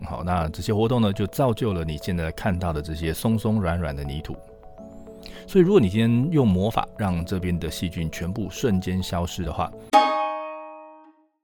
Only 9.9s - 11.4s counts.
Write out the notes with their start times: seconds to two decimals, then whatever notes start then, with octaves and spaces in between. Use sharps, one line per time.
9.93 D#4 D#5 G#5 C#6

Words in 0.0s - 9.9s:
好，那这些活动呢就造就了你现在看到的这些松松软软的泥土。所以，如果你今天用魔法让这边的细菌全部瞬间消失的话，